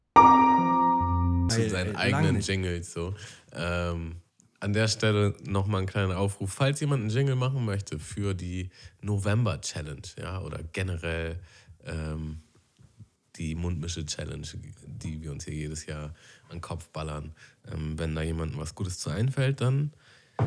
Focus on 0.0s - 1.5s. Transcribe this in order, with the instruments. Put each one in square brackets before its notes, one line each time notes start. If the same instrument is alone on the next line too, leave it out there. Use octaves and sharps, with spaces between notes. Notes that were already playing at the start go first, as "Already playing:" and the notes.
[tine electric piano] C4 [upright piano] A#5 D6
[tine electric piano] F3
F2